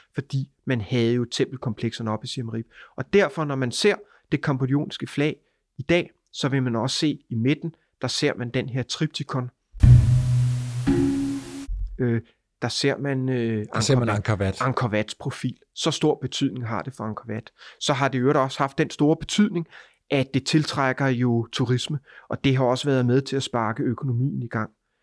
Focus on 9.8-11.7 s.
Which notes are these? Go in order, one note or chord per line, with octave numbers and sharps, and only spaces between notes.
B2
C#4 F4